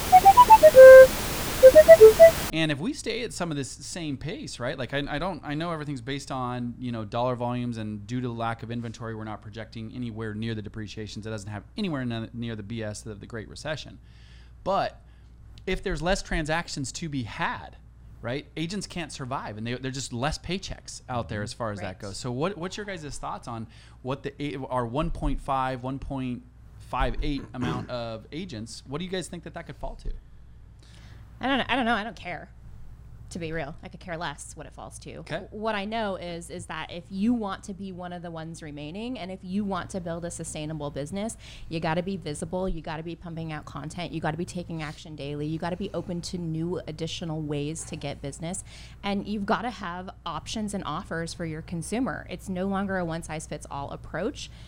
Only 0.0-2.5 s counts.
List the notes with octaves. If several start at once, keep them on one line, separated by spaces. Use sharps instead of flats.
F#5
G5
B5
A5
D#5
C5
C5
D#5
E5
A4
E5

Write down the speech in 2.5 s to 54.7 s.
And if we stay at some of this same pace, right? Like I, I don't, I know everything's based on you know dollar volumes, and due to the lack of inventory, we're not projecting anywhere near the depreciations. It doesn't have anywhere ne- near the BS of the Great Recession. But if there's less transactions to be had, right? Agents can't survive, and they, they're just less paychecks out there as far as that goes. So, what what's your guys' thoughts on what the our 1.5, 1.58 amount of agents? What do you guys think that that could fall to? I don't know. I don't know. I don't care. To be real, I could care less what it falls to. Okay. What I know is is that if you want to be one of the ones remaining, and if you want to build a sustainable business, you got to be visible. You got to be pumping out content. You got to be taking action daily. You got to be open to new additional ways to get business, and you've got to have options and offers for your consumer. It's no longer a one size fits all approach.